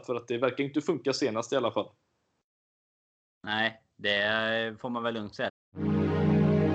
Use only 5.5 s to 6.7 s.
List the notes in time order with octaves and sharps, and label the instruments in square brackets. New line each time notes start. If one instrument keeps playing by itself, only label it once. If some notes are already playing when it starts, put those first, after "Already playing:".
[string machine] F#2 D#3 G#3